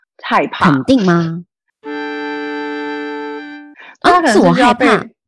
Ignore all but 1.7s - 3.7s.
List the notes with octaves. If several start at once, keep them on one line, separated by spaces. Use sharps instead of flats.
D4 A4 G5